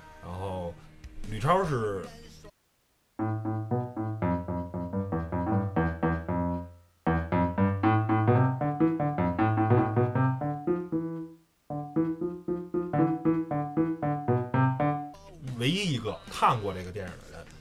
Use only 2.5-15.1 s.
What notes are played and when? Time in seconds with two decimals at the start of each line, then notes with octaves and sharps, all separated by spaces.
3.19 A2
3.45 A2
3.71 B2
3.97 A2
4.22 F2
4.48 F2
4.74 F2
4.93 G2
5.12 E2
5.32 F2
5.46 A2
5.52 G2
5.76 E2
6.03 E2
6.29 F2
7.07 E2
7.32 F2
7.58 G2
7.83 A2
8.09 A2
8.28 B2
8.35 C3
8.61 D3
8.80 E3
9.00 D3
9.18 F2
9.39 A2
9.57 A2
9.70 B2
9.77 A2
9.97 B2
10.15 C3
10.41 D3
10.67 F3
10.92 E3
11.70 D3
11.96 E3
12.21 F3
12.48 F3
12.74 F3
12.93 D3
12.99 E3
13.25 E3
13.51 D3
13.77 E3
14.02 D3
14.28 B2
14.54 C3
14.80 D3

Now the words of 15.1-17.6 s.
唯一一个看过这个电影的人。